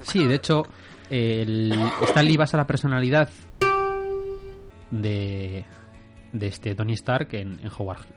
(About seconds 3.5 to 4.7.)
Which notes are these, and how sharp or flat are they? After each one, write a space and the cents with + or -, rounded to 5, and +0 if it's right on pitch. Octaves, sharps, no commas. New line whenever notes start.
G4 -10